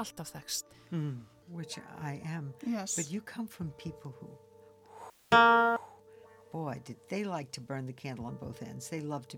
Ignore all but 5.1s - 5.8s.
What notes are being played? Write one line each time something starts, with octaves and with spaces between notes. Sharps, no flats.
A#3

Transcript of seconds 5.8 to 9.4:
boy, did they like to burn the candle on both ends. They love to